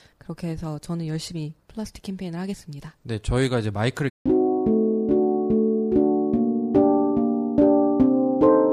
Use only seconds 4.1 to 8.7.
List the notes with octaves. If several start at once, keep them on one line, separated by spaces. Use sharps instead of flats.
C4 D#4 F#4
A3
D4 F#4
A3
D4 F#4
A#3
D4 G4
A#3
D4 G4
C4
D#4 A4 C5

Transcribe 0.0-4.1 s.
그렇게 해서 저는 열심히 플라스틱 캠페인을 하겠습니다. 네, 저희가 이제 마이크를